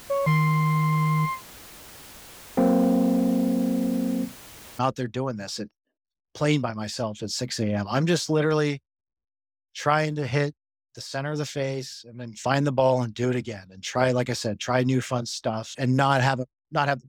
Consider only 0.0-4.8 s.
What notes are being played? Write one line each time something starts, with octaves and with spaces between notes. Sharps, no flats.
C#5
D#3 C6
F#3 A#3 C4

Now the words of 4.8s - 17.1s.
out there doing this. It, playing by myself at 6 a.m. I'm just literally trying to hit the center of the face and then find the ball and do it again and try, like I said, try new fun stuff and not have a, not have the